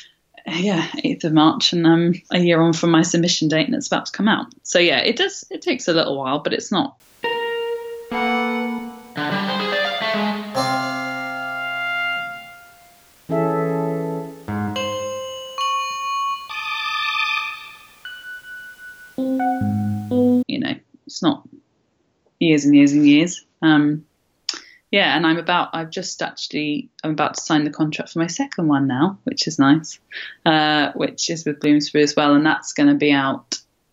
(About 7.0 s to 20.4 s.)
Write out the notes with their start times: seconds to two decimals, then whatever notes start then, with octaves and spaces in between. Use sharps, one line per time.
7.24 A#4
8.12 A#3 A4 B4 F#5
9.17 D3
9.32 G3
9.48 C5
9.60 G#4
9.72 D5
9.85 F5
10.02 A3
10.14 G#3
10.55 C3 C4 D5 F5
13.29 E3 C#4 G#4 A4 E5
14.48 G#2
14.76 C5 F#7
15.58 C#6 F#7
16.49 A5 D6 D#6
18.05 F#6
19.18 C4
19.40 F#5
19.61 G#2
20.11 B3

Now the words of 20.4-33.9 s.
You know, it's not years and years and years. Um, yeah, and I'm about. I've just actually. I'm about to sign the contract for my second one now, which is nice. Uh, which is with Bloomsbury as well, and that's going to be out